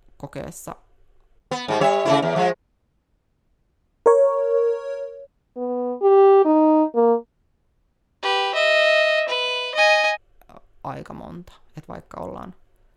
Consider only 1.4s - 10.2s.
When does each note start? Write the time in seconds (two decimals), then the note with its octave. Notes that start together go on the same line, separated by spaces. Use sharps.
1.51 B3
1.68 G#2 G3
1.81 G3 C#5 E5
2.05 C#3 A3 E4
2.22 E2
2.36 F3 G#3
4.06 A#4 C#5
5.57 B3
6.02 G4
6.45 D#4
6.95 A#3
8.23 G4 B4
8.55 D#5 E5
9.29 B4
9.75 D#5 G#5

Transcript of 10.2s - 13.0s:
aika monta. Että vaikka ollaan